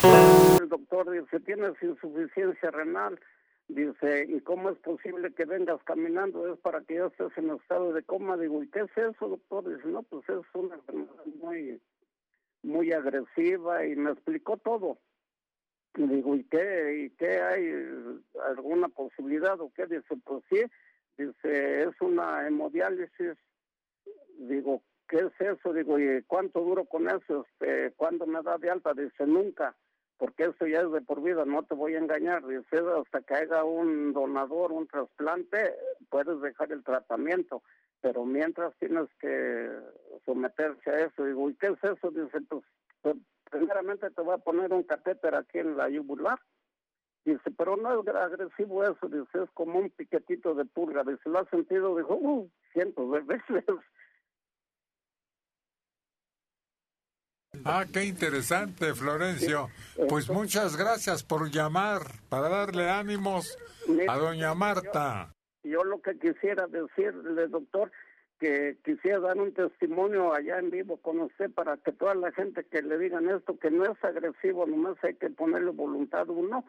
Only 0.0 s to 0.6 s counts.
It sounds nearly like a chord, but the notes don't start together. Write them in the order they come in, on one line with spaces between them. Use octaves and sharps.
F#3 D3 E3